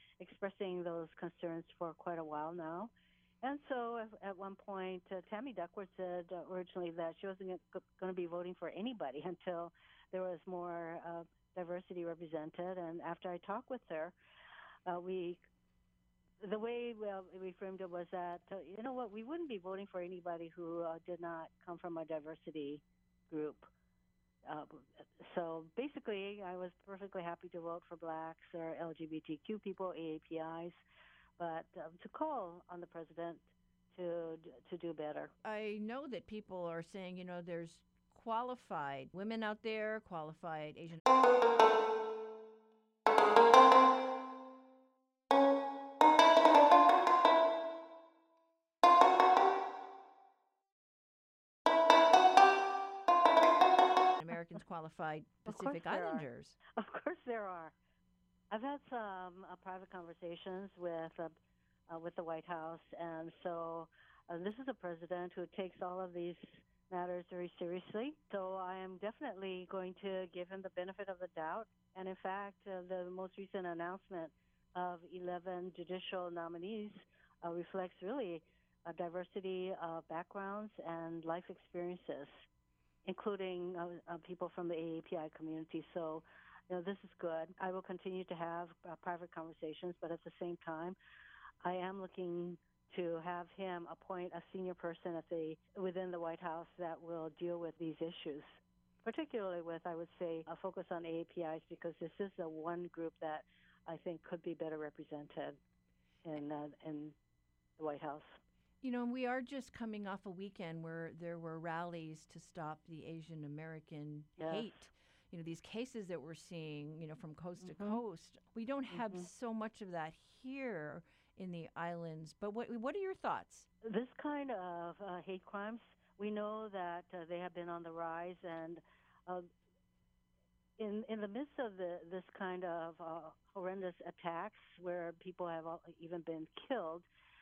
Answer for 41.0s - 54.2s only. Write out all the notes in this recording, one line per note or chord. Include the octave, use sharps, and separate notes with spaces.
C4
B3
A#3
A3
A3
G#3
A#3
C4
C4
C#4
D#4
E4
E4
D#4
D4
F4
F#4
F4
E4
F4
F#4
F#4
G4
E4
E4
F#4
G4
F4
E4
E4
F4
F#4
F#4
F#4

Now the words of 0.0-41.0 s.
expressing those concerns for quite a while now. And so at one point, uh, Tammy Duckworth said uh, originally that she wasn't going to be voting for anybody until there was more uh, diversity represented. And after I talked with her, uh, we the way we framed it was that uh, you know what we wouldn't be voting for anybody who uh, did not come from a diversity group. So basically, I was perfectly happy to vote for blacks or LGBTQ people, AAPIs, but um, to call on the president to to do better. I know that people are saying, you know, there's qualified women out there, qualified Asian